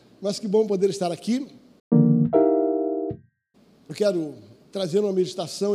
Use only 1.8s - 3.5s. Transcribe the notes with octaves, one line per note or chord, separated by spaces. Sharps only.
D3 D#3 F3 A#3
D#4 E4 G4 A#4 E5 F5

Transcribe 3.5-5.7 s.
Eu quero trazer uma meditação.